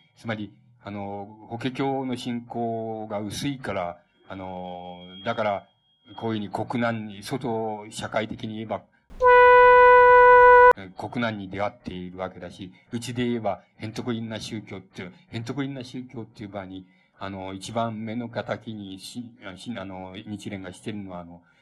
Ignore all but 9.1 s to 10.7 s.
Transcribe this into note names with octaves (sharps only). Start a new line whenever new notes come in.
B4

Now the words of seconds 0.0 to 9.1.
つまり、あの、法華経の信仰が薄いから、あの、だから、こういうふうに国難に、外、社会的に言えば、